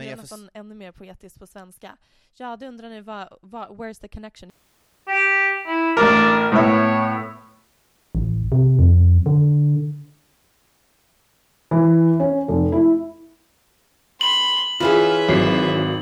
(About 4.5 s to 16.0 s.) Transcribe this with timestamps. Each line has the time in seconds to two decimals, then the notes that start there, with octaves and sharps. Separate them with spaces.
5.08 G4
5.67 E4
5.97 A1 D4 A#4
6.52 A2 B3 C#5 E5
8.15 A1
8.52 C3
8.79 F2
9.26 D3
11.71 E3
12.20 C#4
12.48 F1
12.72 E4
14.21 B5 C6 F#7
14.80 E3 C#4 F4 G#4 B4 E5
15.28 G#1 F#3 C7